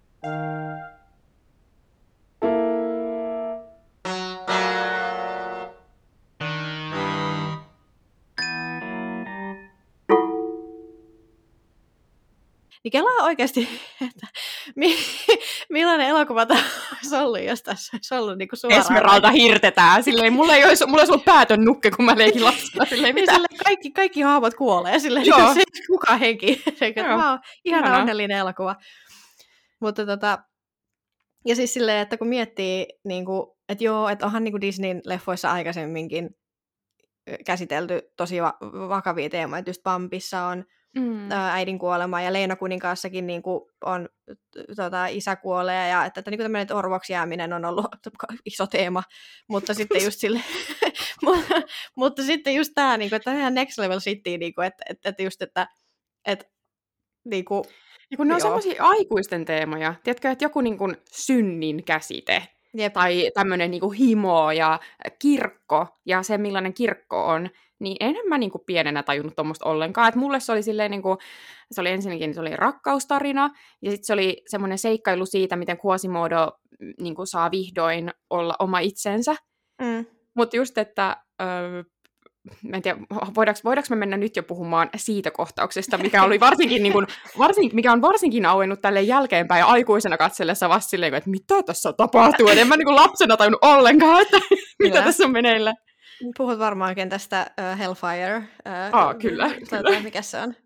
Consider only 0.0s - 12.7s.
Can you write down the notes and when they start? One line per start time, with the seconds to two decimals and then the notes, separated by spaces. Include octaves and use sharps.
0.24 D#3 F5 G5
2.42 A#3 E4 A4
4.05 F#3
4.47 A#2 F#3 A3
6.41 D#3 D4
6.92 G2 E3 B5 D#6
8.38 E3 B3 G6 A6 D#7
8.81 F#3 A#3 E4
9.26 G3 G4 A#5
10.09 E4 F4 A4 F#5 C#6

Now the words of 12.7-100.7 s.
niin kelaa oikeasti, että mi- millainen elokuva tämä olisi ollut, jos tässä olisi ollut niin suoraan. Esmeralda hirtetään, silleen, mulla ei olisi, mulla olisi ollut päätön nukke, kun mä leikin lapsena, silleen, mitä? Silleen, kaikki, kaikki haavat kuolee, silleen, Joo. se kukaan henki, se, että wow, ihana onnellinen elokuva. Mutta tota, ja siis silleen, että kun miettii, niin kuin, että joo, että onhan niin kuin Disneyn leffoissa aikaisemminkin käsitelty tosi va- vakavia teemoja, että just Pampissa on mm. ä, äidin kuolema ja Leena Kuninkaassakin niin kuin on tota, isä kuolee ja että, että niin tämmöinen orvoksi jääminen on ollut iso teema, mutta sitten just sille, mutta, mutta sitten just tämä, niin kuin, että ihan next level shittia, niin kuin, että, että, että just, että, että niin kuin, ja kun ne on semmoisia aikuisten teemoja, tiedätkö, että joku niin kuin synnin käsite, Jep. tai tämmöinen niin himo ja kirkko, ja se millainen kirkko on, niin en mä niin kuin pienenä tajunnut tuommoista ollenkaan. että mulle se oli silleen, niin kuin, se oli ensinnäkin se oli rakkaustarina, ja sitten se oli semmoinen seikkailu siitä, miten Quasimodo niin kuin saa vihdoin olla oma itsensä. Mm. Mutta just, että öö, mä en tiedä, voidaanko, voidaanko me mennä nyt jo puhumaan siitä kohtauksesta, mikä, oli varsinkin, niin kuin, varsin, mikä on varsinkin auennut tälle jälkeenpäin aikuisena katsellessa vasta silleen, että mitä tässä tapahtuu, en mä niin kuin lapsena tajunnut ollenkaan, että mitä tässä on meneillä. Puhut varmaankin tästä uh, Hellfire. Uh, Aa, kyllä, tuota, kyllä. Mikä se on?